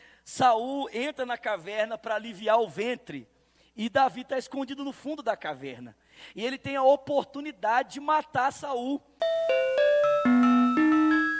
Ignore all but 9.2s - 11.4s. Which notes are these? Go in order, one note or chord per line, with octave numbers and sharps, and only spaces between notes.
E5
C5
D5
E6
B3
E6
D#4
E6
G#6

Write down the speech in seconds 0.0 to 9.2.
Saul entra na caverna para aliviar o ventre. E Davi está escondido no fundo da caverna. E ele tem a oportunidade de matar Saul.